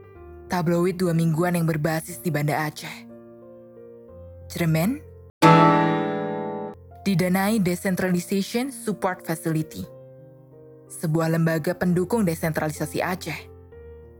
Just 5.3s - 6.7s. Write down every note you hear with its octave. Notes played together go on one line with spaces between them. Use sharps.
A2 E3 G#3 D4